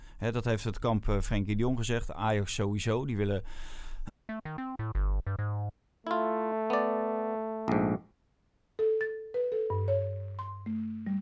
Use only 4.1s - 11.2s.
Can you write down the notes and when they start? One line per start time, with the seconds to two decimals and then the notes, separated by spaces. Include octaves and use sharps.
4.29 A3
4.45 D#3
4.58 C4
4.79 A2
4.95 G1
5.27 G2
5.39 G#2
6.07 A3 E4 F4
6.70 B3 D5
7.68 A#1 G#2
8.79 A4
9.01 A6
9.34 B4
9.52 A4
9.70 G2
9.88 C#5
10.39 C6
10.66 A3
11.07 G3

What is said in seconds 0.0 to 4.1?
Hè, dat heeft het kamp Frenkie de Jong gezegd. Ajax sowieso. Die willen,